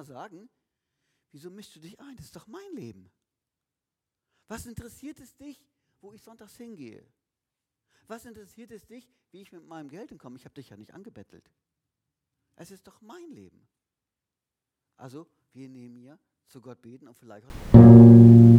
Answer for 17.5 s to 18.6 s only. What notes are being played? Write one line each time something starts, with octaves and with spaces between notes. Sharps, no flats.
A#2 F#3 A#3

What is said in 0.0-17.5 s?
sagen, wieso mischst du dich ein? Das ist doch mein Leben. Was interessiert es dich, wo ich sonntags hingehe? Was interessiert es dich, wie ich mit meinem Geld hinkomme? Ich habe dich ja nicht angebettelt. Es ist doch mein Leben. Also, wir nehmen hier zu Gott beten und vielleicht auch